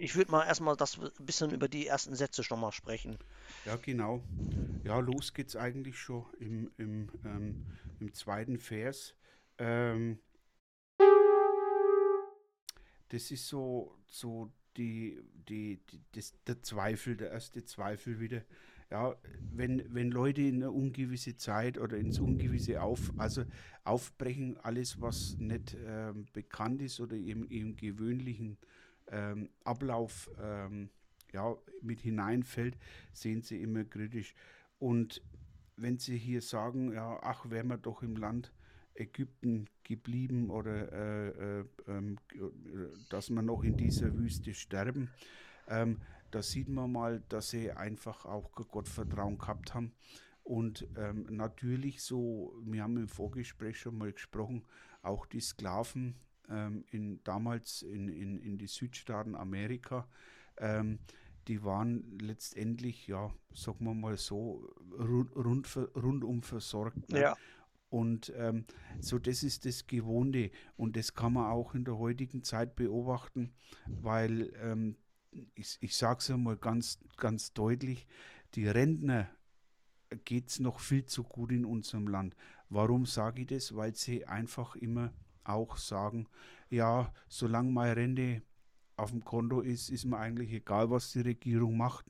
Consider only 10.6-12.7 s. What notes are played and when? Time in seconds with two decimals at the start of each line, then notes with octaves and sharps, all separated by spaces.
11.00 G4 G#4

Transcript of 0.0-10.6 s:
ich würde mal erstmal das ein bisschen über die ersten Sätze schon mal sprechen. Ja, genau. Ja, los geht's eigentlich schon im, im, ähm, im zweiten Vers. Ähm,